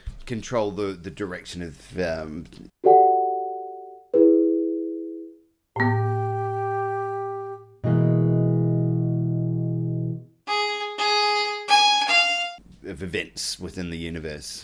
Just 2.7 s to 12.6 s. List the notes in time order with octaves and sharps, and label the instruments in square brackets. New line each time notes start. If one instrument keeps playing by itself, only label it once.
[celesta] F#4 G4 A4 D5 F#5 G#5
E4 G#4 B4
[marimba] A2 B3 [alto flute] G4
[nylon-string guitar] B2 E3 G#3 A#3
[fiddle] G#4
G#4
G#5
F5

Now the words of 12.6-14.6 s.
of events within the universe.